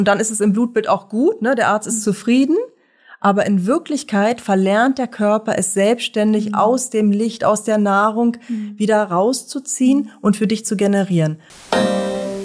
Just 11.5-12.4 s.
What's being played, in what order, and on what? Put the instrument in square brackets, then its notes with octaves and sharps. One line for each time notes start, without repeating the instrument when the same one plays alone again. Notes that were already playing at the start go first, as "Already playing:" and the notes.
[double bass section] G3 [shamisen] A#3 D#4 F4 [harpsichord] C4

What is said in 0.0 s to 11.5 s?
und dann ist es im Blutbild auch gut, ne? Der Arzt ist mhm. zufrieden aber in Wirklichkeit verlernt der Körper es selbstständig mhm. aus dem Licht, aus der Nahrung mhm. wieder rauszuziehen und für dich zu generieren.